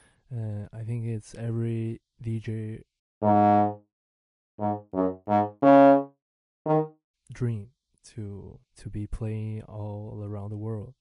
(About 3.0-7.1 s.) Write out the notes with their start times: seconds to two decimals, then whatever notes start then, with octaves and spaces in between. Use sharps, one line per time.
3.22 G#2
4.59 G#2
4.93 F#2
5.28 G#2
5.63 C#3
6.66 D#3